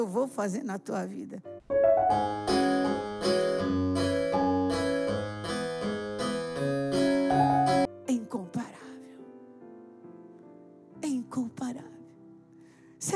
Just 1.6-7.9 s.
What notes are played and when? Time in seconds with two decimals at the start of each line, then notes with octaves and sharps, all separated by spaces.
1.70 C#5
1.84 E5
1.97 F#5
2.09 G#2 G#5
2.47 E3 G#3 C#4 F#4 F#5
2.84 G#2 G#5
3.21 E3 G#3 C#4 F#4
3.59 F#2
3.95 E3 C#4 E4
4.32 F#2 G#5
4.70 E3 C#4 E4
5.08 G#2
5.44 E3 B3
5.82 G#2
6.19 E3 B3
6.56 C#3
6.92 F#3 C#4 E4
7.30 C#3 F#5
7.39 G#5
7.50 F#5
7.66 F#3 C#4 E4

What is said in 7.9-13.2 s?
é incomparável. Incomparável. Se